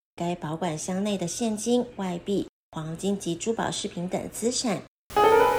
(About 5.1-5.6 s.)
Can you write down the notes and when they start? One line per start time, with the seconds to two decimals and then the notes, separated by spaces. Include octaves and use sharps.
5.16 G#4
5.24 A4
5.32 A#4
5.40 B4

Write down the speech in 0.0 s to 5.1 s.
该保管箱内的现金、外币、黄金及珠宝饰品等资产，